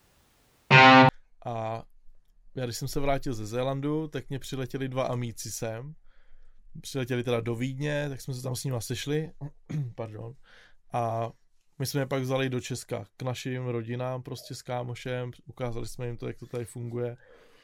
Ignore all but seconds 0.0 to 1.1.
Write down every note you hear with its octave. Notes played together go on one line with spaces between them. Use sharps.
C3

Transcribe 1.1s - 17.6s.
a já když jsem se vrátil ze Zélandu, tak mě přiletěli dva amíci sem. Přiletěli teda do Vídně, tak jsme se tam s nimi sešli. Pardon. A My jsme je pak vzali do Česka k našim rodinám, prostě s kámošem, ukázali jsme jim to, jak to tady funguje